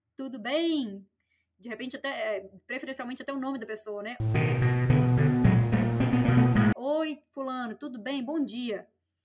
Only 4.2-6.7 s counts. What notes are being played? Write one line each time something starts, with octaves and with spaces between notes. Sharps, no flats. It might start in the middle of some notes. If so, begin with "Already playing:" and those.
Already playing: A2
B2 D#3
B2
B2 D3 E3
B2 D3
A#2 F#3 G#3
A#2 G3 A3
B2 C4
B3
B2 A#3
A3 B3
A2 G#3 A#3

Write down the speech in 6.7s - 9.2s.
Oi, fulano, tudo bem? Bom dia.